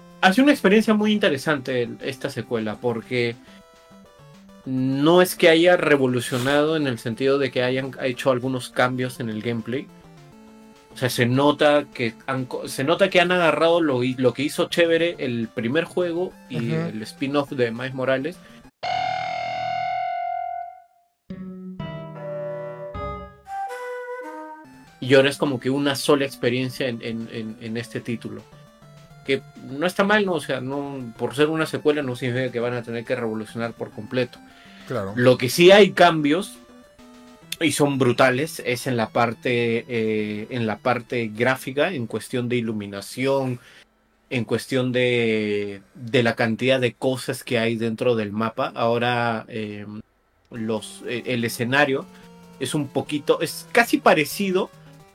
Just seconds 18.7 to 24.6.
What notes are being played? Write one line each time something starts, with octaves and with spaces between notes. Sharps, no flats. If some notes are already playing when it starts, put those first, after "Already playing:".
F5 F#5
F#3
D#3 G3 E4
B2 D5
C2 F#2 G#4
G5
B4
D#4